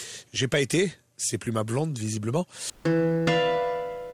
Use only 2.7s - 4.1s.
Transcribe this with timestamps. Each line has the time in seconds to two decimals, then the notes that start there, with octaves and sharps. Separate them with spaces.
2.85 E3
3.27 B4 D5 E5 F5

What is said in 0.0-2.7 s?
J'ai pas été. C'est plus ma blonde, visiblement.